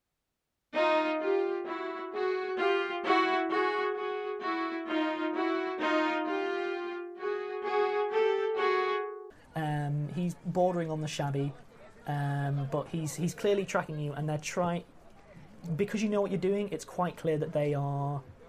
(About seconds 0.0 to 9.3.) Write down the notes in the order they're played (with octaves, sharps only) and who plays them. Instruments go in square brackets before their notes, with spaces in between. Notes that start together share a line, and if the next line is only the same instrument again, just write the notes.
[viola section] D#4 F4
F4 G4
E4 F#4
F#4 G#4
F4 G4
E4 F#4
F#4 G#4
F#4 G#4
E4 F#4
D#4 F4
E4 F#4
D#4 F4
F4 G4
F#4 G#4
F#4 G#4
G4 A4
F#4 G#4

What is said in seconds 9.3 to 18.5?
Um, he's bordering on the shabby, um, but he's he's clearly tracking you, and they're trying because you know what you're doing. It's quite clear that they are